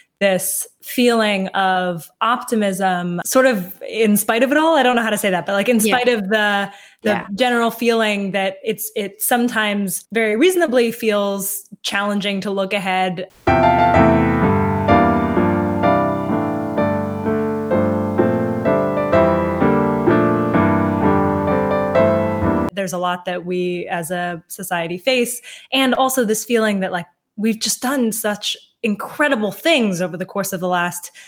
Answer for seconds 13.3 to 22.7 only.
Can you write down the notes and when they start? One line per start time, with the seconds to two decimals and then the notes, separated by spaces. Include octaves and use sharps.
13.47 E2 C3 F3 E5 G5
13.63 F5 A5
13.78 F5 A5
13.94 E2 C3 E3 A3 E5 G5
14.41 G2 D3 G3
14.88 E2 E3 G3 A#3 D4 D5 F5
15.36 G2 F3 A#3 D4
15.83 C3 E3 G3 D4 D5 F5
16.29 A2 E3 A3 D4
16.77 G2 D3 A3 D4 D5
17.24 D3 A3 D4
17.71 G2 F3 A3 D4 C5
18.18 A#2 F3 A3 C4
18.65 D3 G3 D4 C5 E5
18.97 D5
19.12 F2 E3 G3 C5 E5
19.60 D3 G3 A#3 D4
20.07 A#2 F3 A3 D4
20.54 G2 E3 A#3 D4
21.01 F2 D3 G3 D4
21.47 D3 G3 C4 D5
21.71 D5
21.95 G2 E3 A3 C5 E5
22.42 E2 E3 G3 A#3 D4